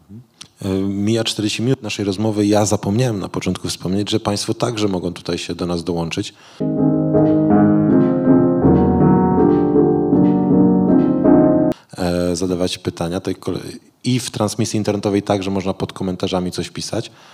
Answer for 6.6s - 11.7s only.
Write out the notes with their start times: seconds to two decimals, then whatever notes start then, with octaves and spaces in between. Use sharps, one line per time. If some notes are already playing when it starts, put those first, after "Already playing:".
Already playing: D#3 G#3 C4
6.76 D#3 G#3 C4
7.14 G#2 D#3 G#3
7.50 G#2 D#3 G#3
7.88 C#3 F3 G#3 C4
8.25 C#3 F3 G#3 C4
8.62 E2 C#3 F#3 A#3
9.00 E2 C#3 F#3 A#3
9.37 D3 F3 A3 D4 G4
9.74 D3 F3 A3 D4 G4
10.12 C#3 F#3 A#3 D4
10.50 C#3 F#3 A#3 D4
10.86 D3 F3 G#3 C4 D#4
11.24 D3 F3 G#3 C4 D#4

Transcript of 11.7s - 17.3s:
e, zadawać pytania. I w transmisji internetowej także można pod komentarzami coś pisać.